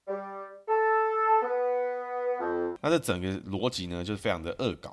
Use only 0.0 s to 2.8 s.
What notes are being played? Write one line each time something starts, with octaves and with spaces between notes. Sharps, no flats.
G3
A4
B3
F2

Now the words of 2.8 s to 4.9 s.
那这整个逻辑呢，就是非常的恶搞。